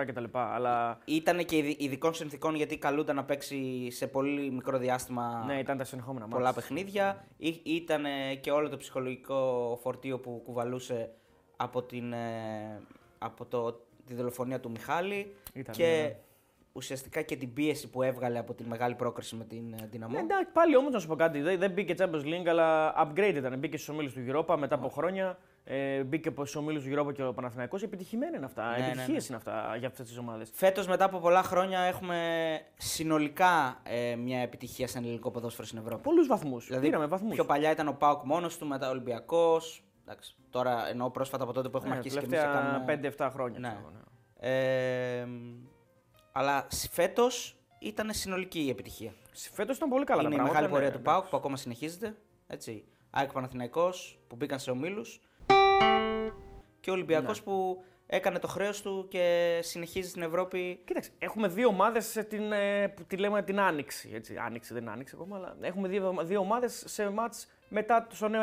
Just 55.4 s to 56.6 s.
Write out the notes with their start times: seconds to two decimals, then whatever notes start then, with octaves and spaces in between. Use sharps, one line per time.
55.50 G4
55.80 A3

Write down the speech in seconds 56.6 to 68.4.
και ο Ολυμπιακός Ναι. που έκανε το χρέος του και συνεχίζει στην Ευρώπη. Κοίταξε, έχουμε δύο ομάδες που τη λέμε την Άνοιξη. Έτσι. Άνοιξη δεν είναι Άνοιξη ακόμα, αλλά έχουμε δύο, δύο ομάδες σε μάτς μετά το νέο